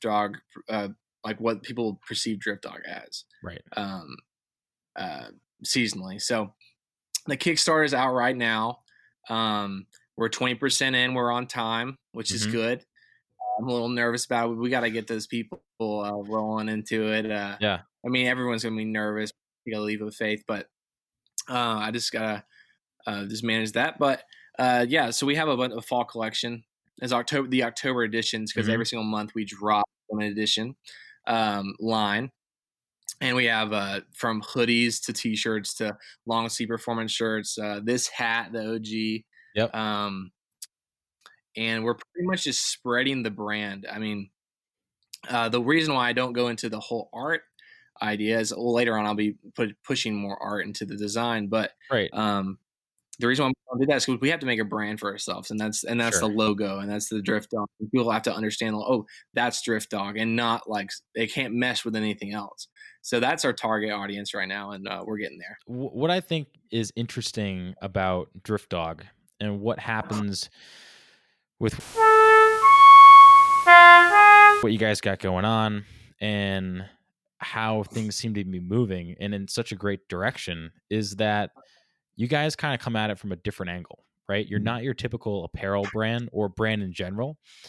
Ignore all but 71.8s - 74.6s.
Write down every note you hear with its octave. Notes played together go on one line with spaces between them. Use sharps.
A4
C#6
F4
G#4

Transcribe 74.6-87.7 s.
what you guys got going on and how things seem to be moving and in such a great direction is that you guys kind of come at it from a different angle, right? You're mm-hmm. not your typical apparel brand or brand in general.